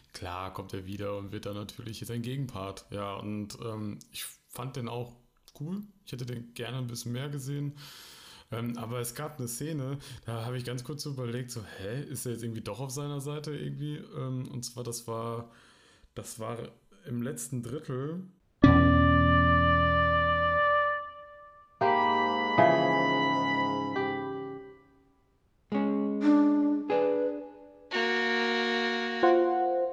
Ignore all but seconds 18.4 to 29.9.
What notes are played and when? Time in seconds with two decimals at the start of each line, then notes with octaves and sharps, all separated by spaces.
18.64 E2 B2 C#4 D5
21.81 G#2 A#3 G4 B5
22.58 C#3 E3 F3
23.96 G4
25.72 G#3 C#4
26.23 D4
26.90 D4 G#4 B4
27.91 A#3 F#4
29.23 F4 C5 F#5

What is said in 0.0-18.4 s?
Klar kommt er wieder und wird dann natürlich jetzt ein Gegenpart. Ja, und ähm, ich fand den auch cool. Ich hätte den gerne ein bisschen mehr gesehen. Ähm, aber es gab eine Szene, da habe ich ganz kurz überlegt, so, hä, ist er jetzt irgendwie doch auf seiner Seite irgendwie? Ähm, und zwar, das war, das war im letzten Drittel,